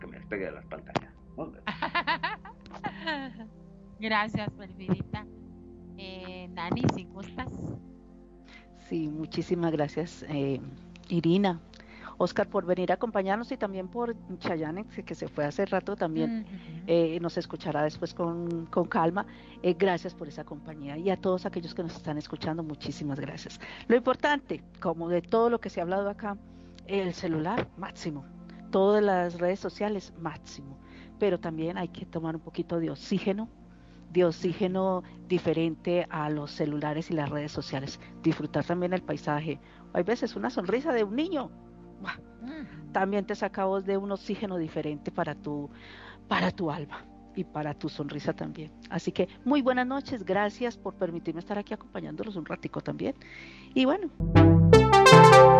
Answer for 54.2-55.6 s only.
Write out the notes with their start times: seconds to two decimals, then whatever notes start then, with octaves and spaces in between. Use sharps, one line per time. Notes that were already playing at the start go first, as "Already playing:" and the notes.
Already playing: G1 E3
54.35 G2 E3
54.73 C2 A4
54.92 G4
55.06 C5
55.12 C3 E3 A4
55.23 A4
55.32 G4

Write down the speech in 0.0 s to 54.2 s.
que me despegue de las pantallas. gracias, Perfidita. Eh, Nani, si gustas. Sí, muchísimas gracias, eh, Irina. Oscar, por venir a acompañarnos y también por Chayanne, que se fue hace rato también, eh, nos escuchará después con, calma. Eh, gracias por esa compañía y a todos aquellos que nos están escuchando, muchísimas gracias. Lo importante, como de todo lo que se ha hablado acá, el celular máximo, todas las redes sociales máximo, pero también hay que tomar un poquito de oxígeno de oxígeno diferente a los celulares y las redes sociales. Disfrutar también el paisaje. Hay veces una sonrisa de un niño. También te saca vos de un oxígeno diferente para tu, para tu alma y para tu sonrisa también. Así que muy buenas noches, gracias por permitirme estar aquí acompañándolos un ratico también. Y bueno,